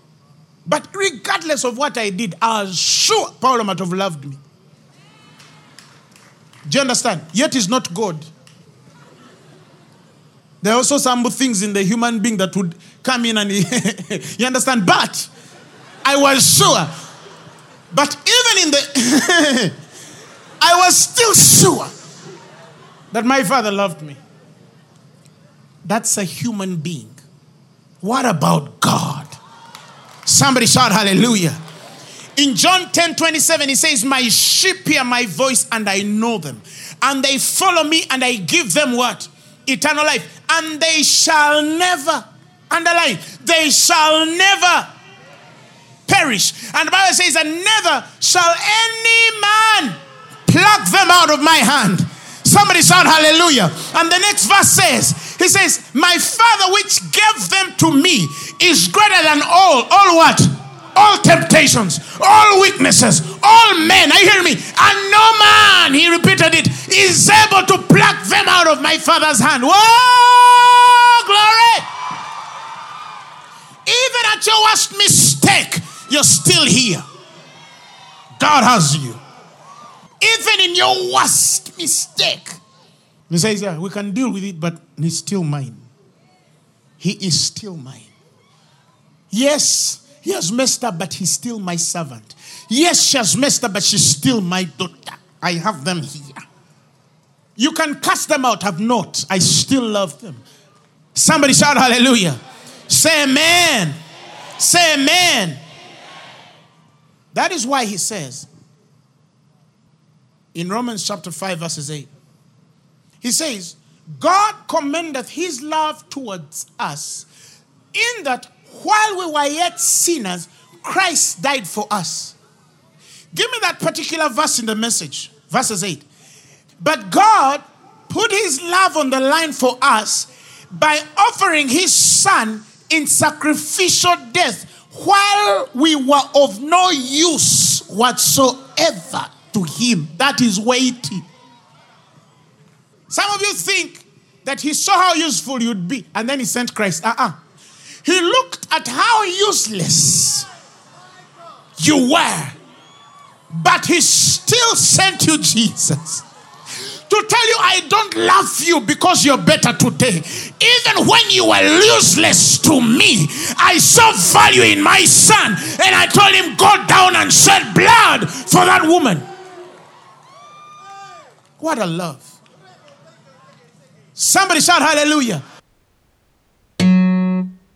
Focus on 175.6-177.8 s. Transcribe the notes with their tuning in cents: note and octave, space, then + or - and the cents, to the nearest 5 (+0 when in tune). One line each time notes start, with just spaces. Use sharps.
F#3 -5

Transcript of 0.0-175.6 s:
But regardless of what I did, I was sure Paulo might have loved me. Do you understand? Yet he's not God. There are also some things in the human being that would come in and you understand? But I was sure. But even in the I was still sure that my father loved me. That's a human being. What about God? Somebody shout hallelujah. In John 10 27, he says, My sheep hear my voice and I know them. And they follow me and I give them what? Eternal life. And they shall never, underline, they shall never perish. And the Bible says, And never shall any man pluck them out of my hand. Somebody shout hallelujah. And the next verse says, He says, My Father which gave them to me is greater than all. All what? All temptations, all weaknesses, all men. I hear me. And no man, he repeated it, is able to pluck them out of my father's hand. Whoa, glory. Even at your worst mistake, you're still here. God has you. Even in your worst mistake. He says, yeah, we can deal with it, but he's still mine. He is still mine. Yes, he has messed up, but he's still my servant. Yes, she has messed up, but she's still my daughter. I have them here. You can cast them out, have not. I still love them. Somebody shout hallelujah. Say amen. Say amen. That is why he says in Romans chapter 5, verses 8, he says, God commendeth his love towards us in that while we were yet sinners, Christ died for us. Give me that particular verse in the message, verses 8. But God put his love on the line for us by offering his son in sacrificial death while we were of no use whatsoever to him. That is weighty. Some of you think that he saw how useful you'd be and then he sent Christ. Uh uh He looked at how useless you were, but he still sent you Jesus to tell you, I don't love you because you're better today. Even when you were useless to me, I saw value in my son, and I told him, Go down and shed blood for that woman. What a love. Somebody shout hallelujah.